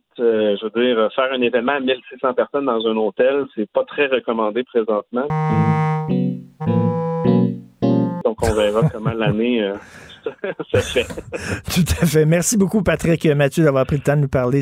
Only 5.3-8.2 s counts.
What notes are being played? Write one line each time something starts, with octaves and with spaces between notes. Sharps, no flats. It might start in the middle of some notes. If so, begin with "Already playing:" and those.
Already playing: D#3
G#2 E3 A3
C#3 F#3 B3
D#3
A2 E3 F3 A#3
B2 F#3 A#3 C#4
B2 F3 G3 A#3 C#4 F4